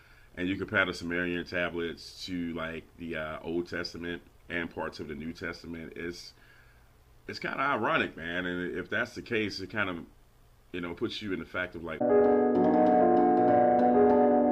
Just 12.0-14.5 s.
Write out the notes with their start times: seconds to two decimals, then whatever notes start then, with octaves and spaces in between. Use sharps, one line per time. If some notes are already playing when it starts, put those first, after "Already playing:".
Already playing: B2 D4
12.09 G#4
12.24 D3
12.55 D3 F#3
12.64 D#3
12.74 D3
12.86 D3
13.01 F4
13.17 D3
13.37 B2
13.48 D3 D4
13.79 B3
13.94 G#4
14.10 D4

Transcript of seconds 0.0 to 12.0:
and you compare the Sumerian tablets to like the uh, Old Testament and parts of the New Testament, it's it's kind of ironic, man. And if that's the case, it kind of you know puts you in the fact of like,